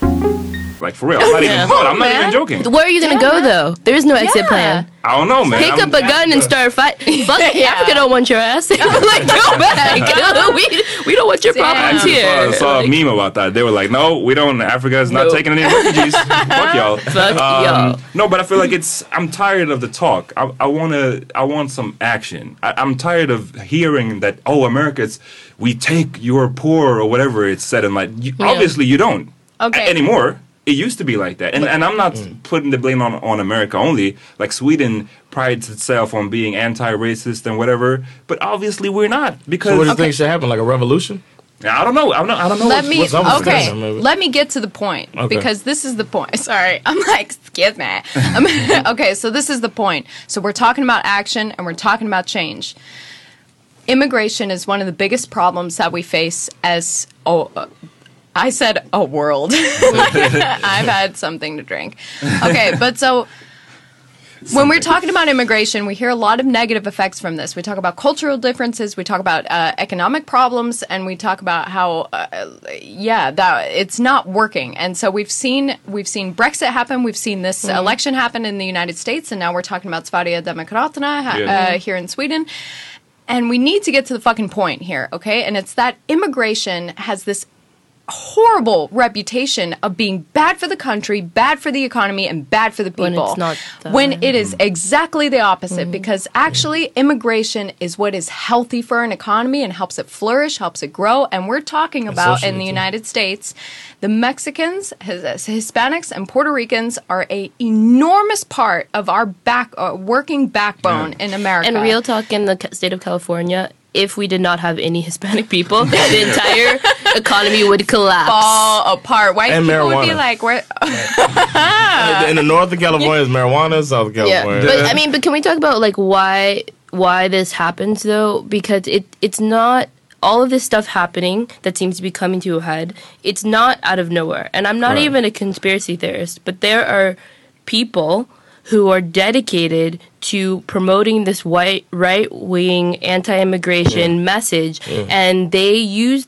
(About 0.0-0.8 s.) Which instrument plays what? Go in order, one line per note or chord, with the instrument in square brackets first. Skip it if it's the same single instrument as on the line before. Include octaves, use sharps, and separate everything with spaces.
[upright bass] E2 F#3 [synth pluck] C#4 F4 F#4
[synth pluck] G4 G#4
A#6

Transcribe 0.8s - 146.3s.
Like for real, I'm not oh, Yeah. even. I'm not oh, even joking. where are you gonna go though? There is no exit Yeah. plan. I don't know, man. Pick I'm- up a gun and start fighting. But Yeah. Africa don't want your ass. like go back. we we don't want your Damn. Problems actually here. saw, saw Like, a meme about that. They were like, "No, we don't. Africa is not Nope. taking any refugees. Fuck y'all." Fuck Um, y'all. No, but I feel like it's. I'm tired of the talk. I, I want to. I want some action. I, I'm tired of hearing that. Oh, America's. We take your poor or whatever it's said in my. You, Obviously, you don't. Okay. a- anymore. It used to be like that, and and I'm not mm. putting the blame on on America only. Like Sweden prides itself on being anti-racist and whatever, but obviously we're not because So what do you think should happen? Like a revolution? I don't know. I don't. I don't know. Let what's- me what's up okay. Let me get to the point Okay. because this is the point. Sorry, I'm like, excuse me. Okay, so this is the point. So we're talking about action and we're talking about change. Immigration is one of the biggest problems that we face as oh. I said a world. I've had something to drink. Okay, but so when we're talking about immigration, we hear a lot of negative effects from this. We talk about cultural differences, we talk about uh, economic problems, and we talk about how, uh, yeah, that it's not working. And so we've seen we've seen Brexit happen, we've seen this election happen in the United States, and now we're talking about Sverige Demokraterna ha- Yeah. uh, here in Sweden. And we need to get to the fucking point here, okay? And it's that immigration has this horrible reputation of being bad for the country, bad for the economy, and bad for the people. When it's not that. When it is exactly the opposite, because actually immigration is what is healthy for an economy and helps it flourish, helps it grow. And we're talking about in the. United States, the Mexicans, His- Hispanics, and Puerto Ricans are a enormous part of our back uh, working backbone in America. And real talk in the state of California, if we did not have any Hispanic people, the entire economy would collapse. fall apart. White And people would be like, "Where?" In the north of California is marijuana, south of Yeah, California. but I mean, but can we talk about like why why this happens though? Because it it's not all of this stuff happening that seems to be coming to a head. It's not out of nowhere, and I'm not Right. even a conspiracy theorist, but there are people who are dedicated to promoting this white right wing anti immigration message, and they use